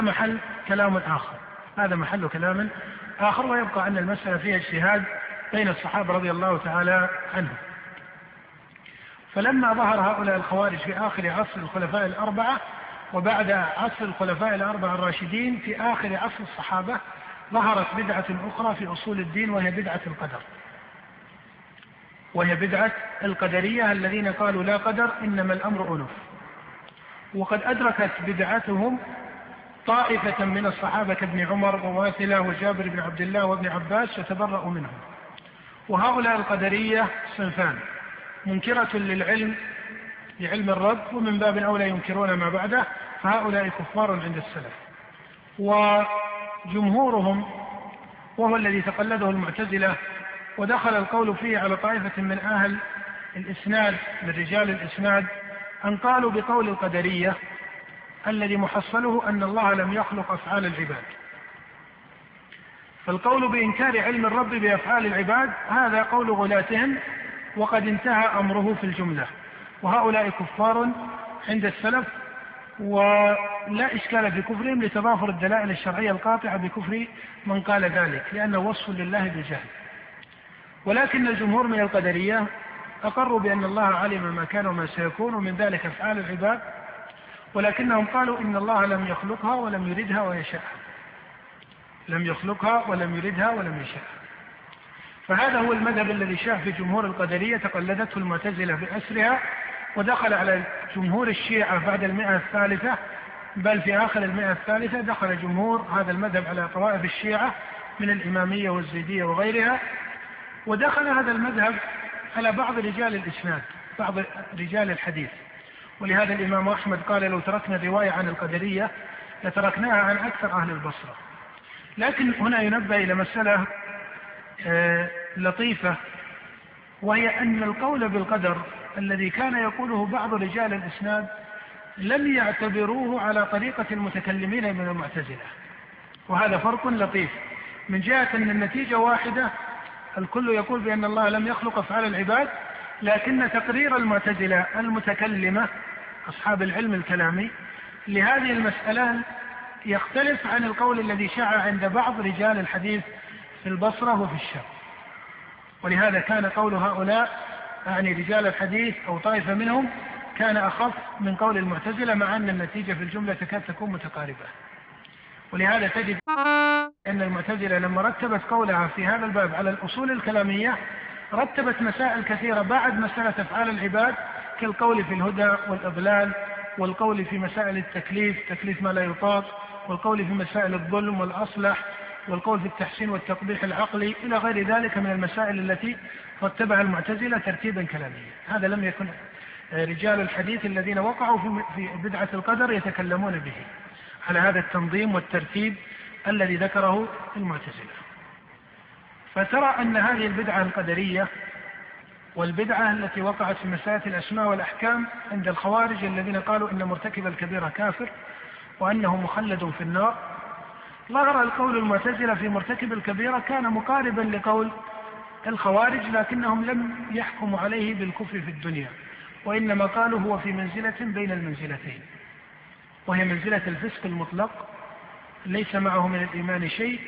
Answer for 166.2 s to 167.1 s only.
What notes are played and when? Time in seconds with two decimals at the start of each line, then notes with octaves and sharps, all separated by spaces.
166.28 D#4
166.36 C#4
166.44 D4